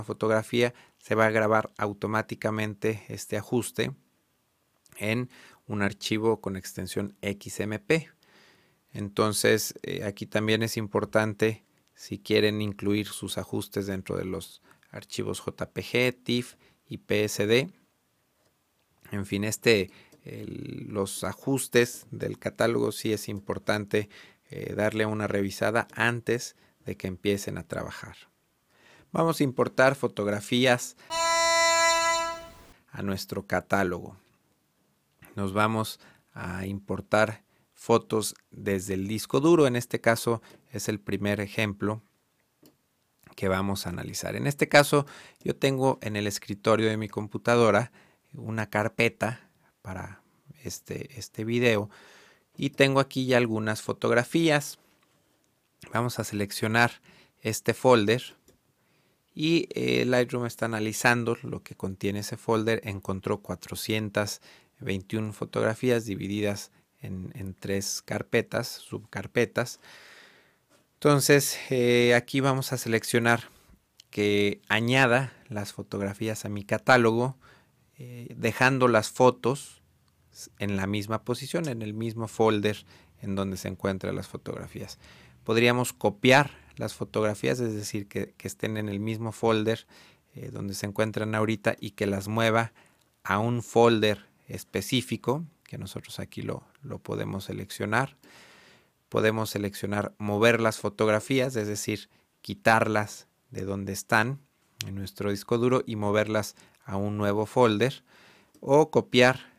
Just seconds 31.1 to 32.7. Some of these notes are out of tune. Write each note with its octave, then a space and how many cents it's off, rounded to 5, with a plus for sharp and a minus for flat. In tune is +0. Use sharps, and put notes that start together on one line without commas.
E4 +15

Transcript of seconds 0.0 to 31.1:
fotografía, se va a grabar automáticamente este ajuste en un archivo con extensión XMP. Entonces, eh, aquí también es importante si quieren incluir sus ajustes dentro de los archivos JPG, TIFF y PSD. En fin, este, los ajustes del catálogo sí es importante eh, darle una revisada antes de que empiecen a trabajar. Vamos a importar fotografías